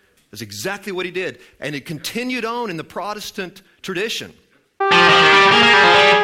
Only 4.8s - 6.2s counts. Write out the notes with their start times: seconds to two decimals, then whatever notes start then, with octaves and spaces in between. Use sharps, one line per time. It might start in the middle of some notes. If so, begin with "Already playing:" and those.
Already playing: G4
4.92 F3
5.08 D#3
5.12 F3
5.22 D#3
5.32 G3
5.52 A#3 G#4
5.63 A#3
5.73 G3
5.83 F3
5.93 G3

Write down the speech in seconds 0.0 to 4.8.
That's exactly what he did. And it continued on in the Protestant tradition.